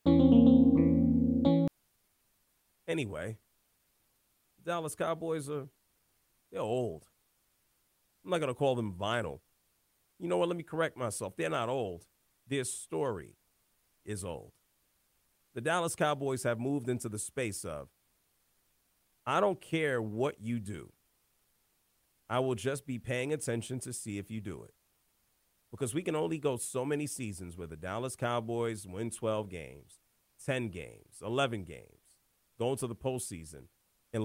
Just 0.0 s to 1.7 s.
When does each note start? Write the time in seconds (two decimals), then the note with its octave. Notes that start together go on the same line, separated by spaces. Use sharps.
0.06 E2 E3 C#4
0.19 C4
0.32 A#3
0.46 C4
0.75 E2 E3
1.45 E3 C#4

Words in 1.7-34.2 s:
Anyway, Dallas Cowboys are they're old. I'm not gonna call them vinyl. You know what? Let me correct myself. They're not old their story is old. The Dallas Cowboys have moved into the space of I don't care what you do. I will just be paying attention to see if you do it. Because we can only go so many seasons where the Dallas Cowboys win 12 games, 10 games, 11 games, go into the postseason and